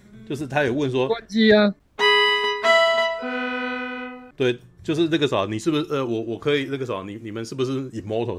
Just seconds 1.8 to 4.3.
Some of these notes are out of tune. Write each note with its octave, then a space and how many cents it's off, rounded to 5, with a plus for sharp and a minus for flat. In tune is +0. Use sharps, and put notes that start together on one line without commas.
G#4 +0 B5 +0
E5 +10 B5 +0
B3 +35 B4 +0